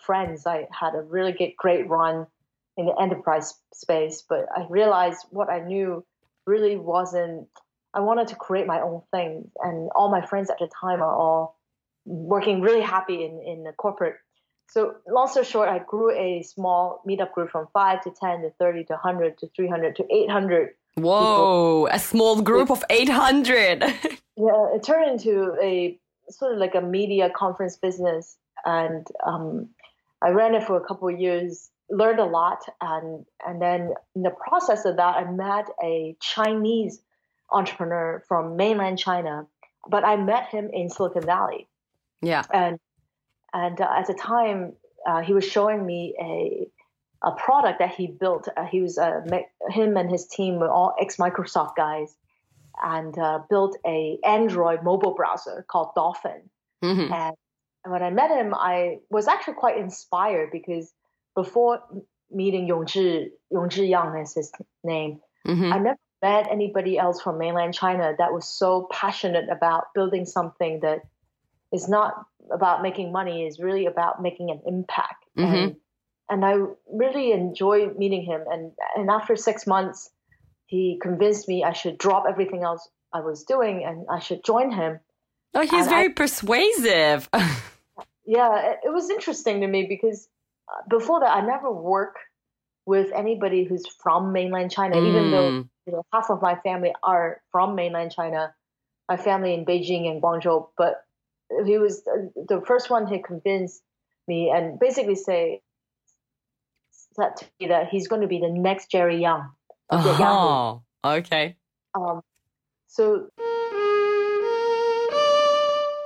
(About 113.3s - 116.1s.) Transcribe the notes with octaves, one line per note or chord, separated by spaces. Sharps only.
A#4
G#4
A#4
D5